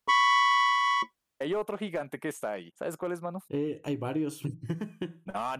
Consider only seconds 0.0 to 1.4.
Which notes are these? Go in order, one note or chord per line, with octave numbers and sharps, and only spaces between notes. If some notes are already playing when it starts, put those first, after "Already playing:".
B5 C#6